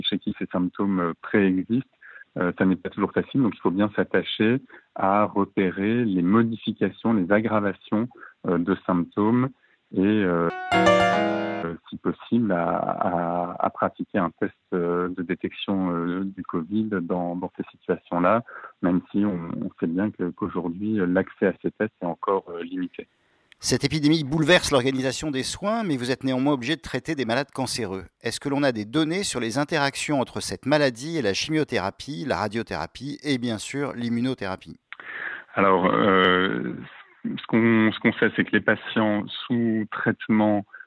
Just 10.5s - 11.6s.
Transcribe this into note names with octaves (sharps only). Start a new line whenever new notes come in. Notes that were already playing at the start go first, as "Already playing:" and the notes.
Already playing: F#4
A2 F#3 B3 F5
D5
F5
A2 G#3 B3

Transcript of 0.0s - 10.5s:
chez qui ces symptômes euh, préexistent, euh, ça n'est pas toujours facile. Donc, il faut bien s'attacher à repérer les modifications, les aggravations euh, de symptômes et,